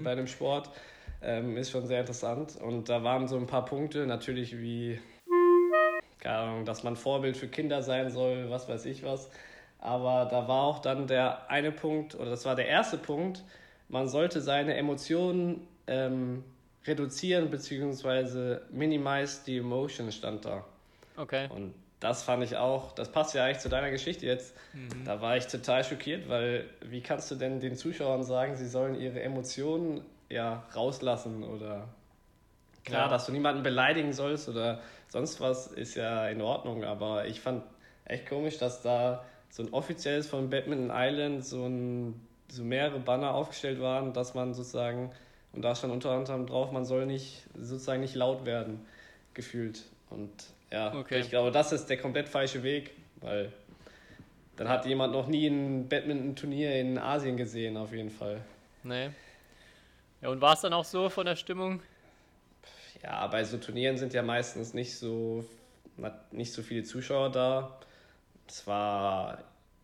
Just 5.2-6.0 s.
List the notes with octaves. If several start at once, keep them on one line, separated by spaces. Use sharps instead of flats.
F4
D#5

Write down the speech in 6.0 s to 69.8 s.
keine Ahnung, dass man Vorbild für Kinder sein soll, was weiß ich was. Aber da war auch dann der eine Punkt, oder das war der erste Punkt, man sollte seine Emotionen ähm, reduzieren beziehungsweise minimize the emotion stand da. Okay. Und das fand ich auch, das passt ja eigentlich zu deiner Geschichte jetzt. Mhm. Da war ich total schockiert, weil wie kannst du denn den Zuschauern sagen, sie sollen ihre Emotionen ja rauslassen oder klar, Ja. dass du niemanden beleidigen sollst oder sonst was ist ja in Ordnung, aber ich fand echt komisch, dass da so ein offizielles von Badminton Island so ein so mehrere Banner aufgestellt waren, dass man sozusagen und da stand unter anderem drauf, man soll nicht sozusagen nicht laut werden gefühlt und ja, Okay. ich glaube, das ist der komplett falsche Weg, weil dann hat jemand noch nie ein Badminton-Turnier in Asien gesehen, auf jeden Fall. Nee. Ja, und war es dann auch so von der Stimmung? Ja, bei so Turnieren sind ja meistens nicht so, nicht so viele Zuschauer da. Es war